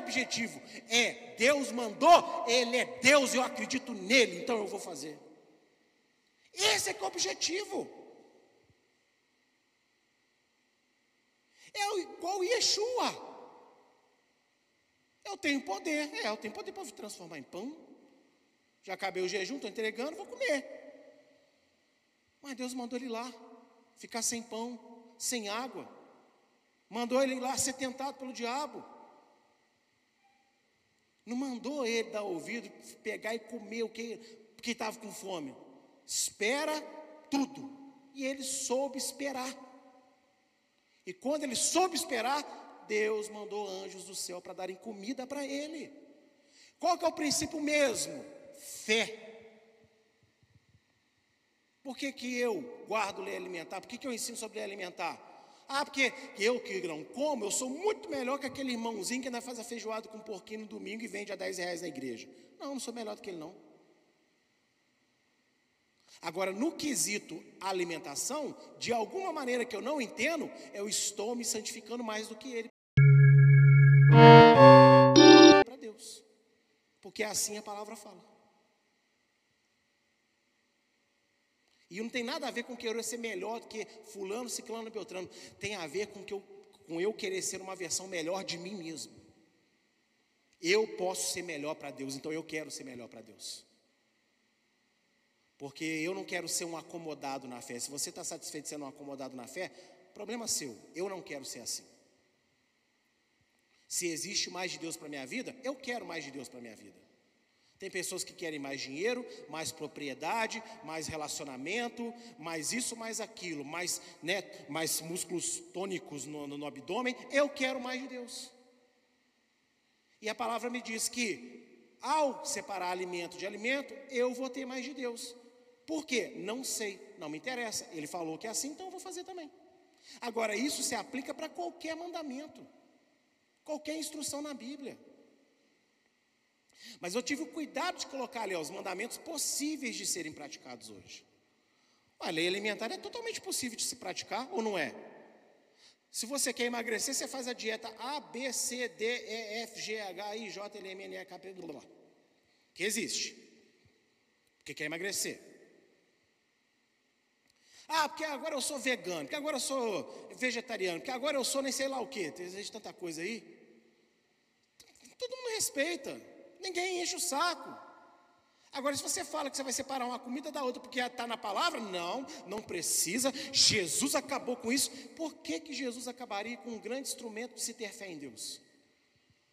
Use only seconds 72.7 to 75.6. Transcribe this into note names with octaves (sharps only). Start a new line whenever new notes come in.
C#3
D#3 A#3
C3 C#5 A5
D4 D#4 F4 G4 D5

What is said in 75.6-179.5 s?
para Deus. Porque assim a palavra fala. E não tem nada a ver com querer ser melhor do que fulano, ciclano, beltrano. Tem a ver com, que eu, com eu querer ser uma versão melhor de mim mesmo. Eu posso ser melhor para Deus, então eu quero ser melhor para Deus. Porque eu não quero ser um acomodado na fé. Se você está satisfeito sendo um acomodado na fé, problema seu. Eu não quero ser assim. Se existe mais de Deus para minha vida, eu quero mais de Deus para minha vida. Tem pessoas que querem mais dinheiro, mais propriedade, mais relacionamento, mais isso, mais aquilo, mais, né, mais músculos tônicos no, no, no abdômen. Eu quero mais de Deus. E a palavra me diz que, ao separar alimento de alimento, eu vou ter mais de Deus. Por quê? Não sei, não me interessa. Ele falou que é assim, então eu vou fazer também. Agora, isso se aplica para qualquer mandamento, qualquer instrução na Bíblia. Mas eu tive o cuidado de colocar ali ó, os mandamentos possíveis de serem praticados hoje. A lei alimentar é totalmente possível de se praticar ou não é? Se você quer emagrecer, você faz a dieta A, B, C, D, E, F, G, H, I, J, L, M, N, E, K, P, blá, blá, que existe. Porque quer emagrecer. Ah, porque agora eu sou vegano, porque agora eu sou vegetariano, porque agora eu sou nem sei lá o quê. Existe tanta coisa aí. Todo mundo respeita. Ninguém enche o saco. Agora, se você fala que você vai separar uma comida da outra porque está na palavra, não, não precisa. Jesus acabou com isso. Por que, que Jesus acabaria com um grande instrumento de se ter fé em Deus?